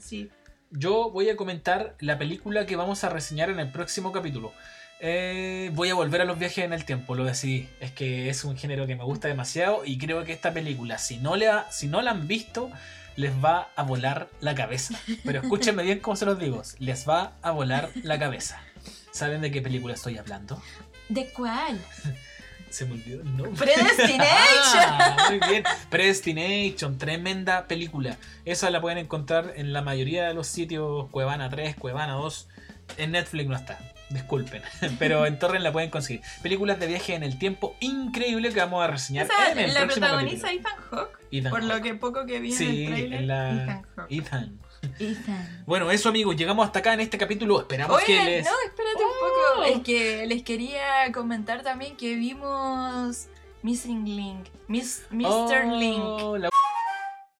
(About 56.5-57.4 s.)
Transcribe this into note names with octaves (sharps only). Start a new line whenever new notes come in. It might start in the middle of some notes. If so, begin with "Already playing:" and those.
C#6
G#5
A#5
G5